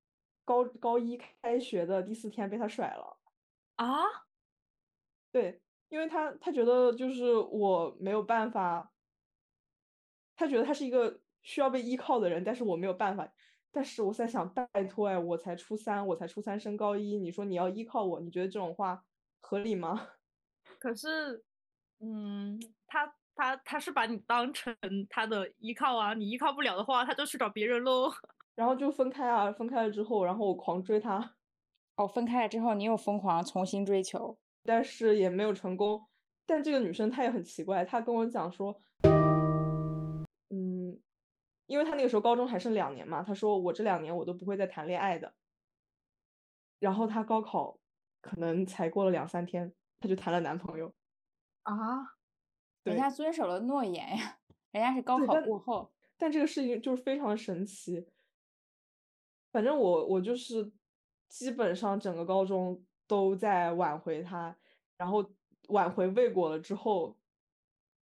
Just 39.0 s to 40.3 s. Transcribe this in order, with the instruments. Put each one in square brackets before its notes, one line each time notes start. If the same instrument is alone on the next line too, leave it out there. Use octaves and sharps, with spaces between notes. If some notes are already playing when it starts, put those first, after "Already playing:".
[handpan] D#3 E4 G4 D#5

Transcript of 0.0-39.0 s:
高高一开学的第四天被她甩了。啊？对，因为她她觉得就是我没有办法，她觉得她是一个。需要被依靠的人，但是我没有办法。但是我在想，拜托哎，我才初三，我才初三升高一，你说你要依靠我，你觉得这种话合理吗？可是，嗯，他他他是把你当成他的依靠啊，你依靠不了的话，他就去找别人喽。然后就分开啊，分开了之后，然后我狂追他。哦，分开了之后，你又疯狂重新追求，但是也没有成功。但这个女生她也很奇怪，她跟我讲说，